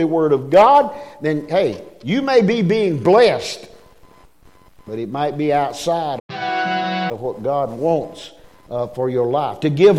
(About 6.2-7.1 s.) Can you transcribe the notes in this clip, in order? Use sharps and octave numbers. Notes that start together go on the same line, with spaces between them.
G3 E4 B4 F#5
F#3
F#3
F#3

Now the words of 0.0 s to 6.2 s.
word of God, then hey, you may be being blessed, but it might be outside